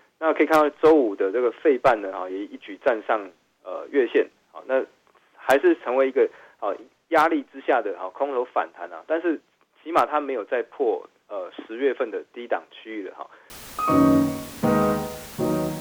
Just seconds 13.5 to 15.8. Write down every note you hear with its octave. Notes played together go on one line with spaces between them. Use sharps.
D#6
F#1 F#2 D#3 B3 D#4 C#6
D#2 D#3 G#3 B3 D#4
D#2 D#3 F#3 B3 D#4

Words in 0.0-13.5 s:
那可以看到周五的这个费半呢，啊，也一举站上呃月线，好，那还是成为一个啊压力之下的啊空头反弹啊，但是起码它没有再破呃十月份的低档区域了哈。